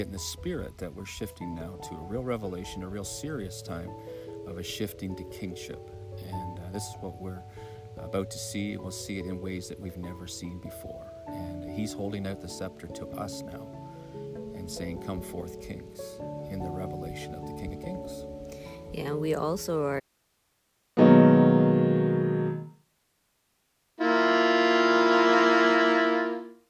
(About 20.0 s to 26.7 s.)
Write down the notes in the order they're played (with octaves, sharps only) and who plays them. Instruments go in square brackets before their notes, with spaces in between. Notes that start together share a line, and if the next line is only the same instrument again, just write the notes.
[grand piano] B2 D#3 F#3 G#3 A#3 B3
[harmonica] A#3 E4 F4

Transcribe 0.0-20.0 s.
it in the spirit that we're shifting now to a real revelation, a real serious time of a shifting to kingship. And uh, this is what we're about to see. We'll see it in ways that we've never seen before. And He's holding out the scepter to us now and saying, Come forth, kings, in the revelation of the King of Kings. Yeah, we also are